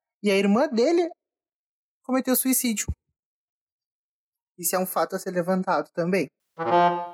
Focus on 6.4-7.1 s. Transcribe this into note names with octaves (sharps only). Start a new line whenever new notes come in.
E3
A#2
F3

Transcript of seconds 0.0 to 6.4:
E a irmã dele cometeu suicídio. Isso é um fato a ser levantado também.